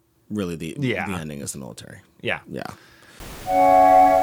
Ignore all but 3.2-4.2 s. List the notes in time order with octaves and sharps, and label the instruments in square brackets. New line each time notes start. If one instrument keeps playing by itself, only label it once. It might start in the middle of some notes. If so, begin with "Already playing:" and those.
[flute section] C#4 C#5 E5 F#5